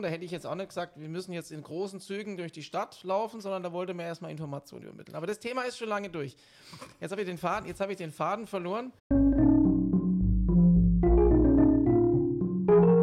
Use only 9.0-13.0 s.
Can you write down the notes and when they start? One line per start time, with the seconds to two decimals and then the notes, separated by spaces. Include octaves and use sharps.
9.11 G#1 C#4
9.32 C#4
9.38 A#2 D#4
9.65 F#3
9.93 F#3
10.21 G#1
10.49 F3
10.76 G#1
11.03 A#1 F4
11.18 G#4
11.31 A#2 D#4
11.45 C#4
11.58 A#2 D#4
11.86 A#2 F4
12.14 C#3
12.41 F#3
12.68 F3 G#4
12.83 A#4